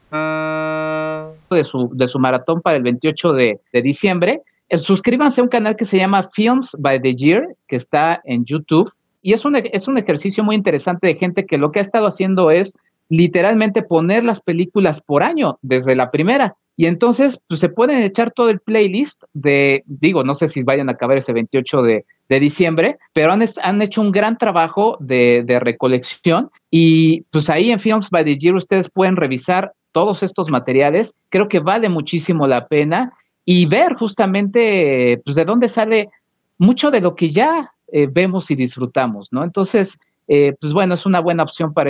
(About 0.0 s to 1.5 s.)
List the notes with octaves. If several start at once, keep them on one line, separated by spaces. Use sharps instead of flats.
D#3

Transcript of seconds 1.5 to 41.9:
de su, de su maratón para el 28 de, de diciembre. Eh, suscríbanse a un canal que se llama Films by the Year, que está en YouTube. Y es un, es un ejercicio muy interesante de gente que lo que ha estado haciendo es literalmente poner las películas por año, desde la primera. Y entonces, pues se pueden echar todo el playlist de, digo, no sé si vayan a acabar ese 28 de, diciembre, pero han, han, hecho un gran trabajo de, de, recolección y pues ahí en Films by the Year ustedes pueden revisar todos estos materiales. Creo que vale muchísimo la pena y ver justamente, pues de dónde sale mucho de lo que ya eh, vemos y disfrutamos, ¿no? Entonces, eh, pues bueno, es una buena opción para